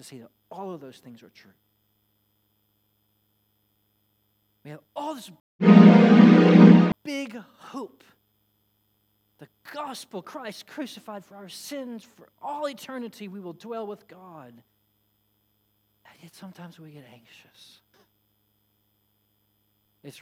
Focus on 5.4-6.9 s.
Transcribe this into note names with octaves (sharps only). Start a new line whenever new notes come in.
F3 G3 G#3 A#3 B3 D#4